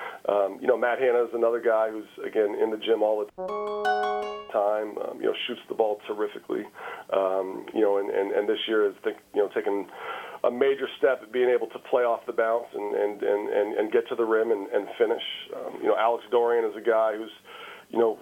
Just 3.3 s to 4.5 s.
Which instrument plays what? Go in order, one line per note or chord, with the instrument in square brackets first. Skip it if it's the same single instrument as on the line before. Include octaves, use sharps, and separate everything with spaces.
[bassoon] F#3
[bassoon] G#3 [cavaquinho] C#6
[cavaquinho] C#6
F#5
C#6
C#5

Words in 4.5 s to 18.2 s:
time. Um, you know, shoots the ball terrifically. Um, you know, and, and, and this year has think, you know taken a major step at being able to play off the bounce and and and, and, and get to the rim and, and finish. Um, you know, Alex Dorian is a guy who's you know.